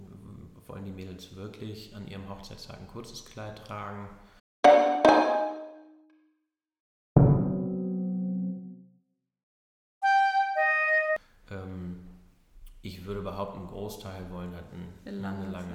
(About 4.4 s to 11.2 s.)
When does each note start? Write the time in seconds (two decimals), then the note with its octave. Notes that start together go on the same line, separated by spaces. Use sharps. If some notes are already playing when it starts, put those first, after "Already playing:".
4.64 D4 F#5
5.05 D#4 G#5
7.16 C3 F#3 B3 C4
10.03 G5
10.56 D#5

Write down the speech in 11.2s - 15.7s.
Ähm, ich würde behaupten, ein Großteil wollen halt ein, eine lange ja.